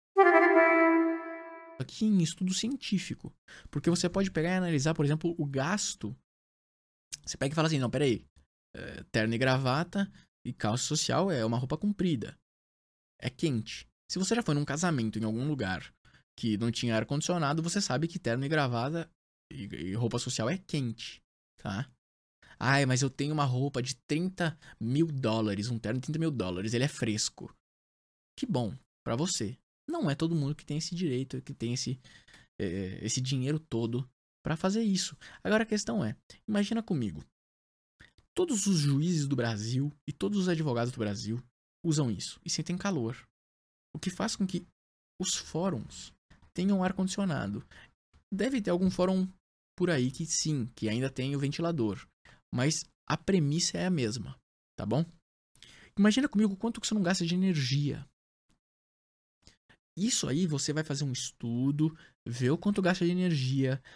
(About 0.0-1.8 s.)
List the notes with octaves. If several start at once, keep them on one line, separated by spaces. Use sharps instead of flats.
G4
F4
E4
F4
E4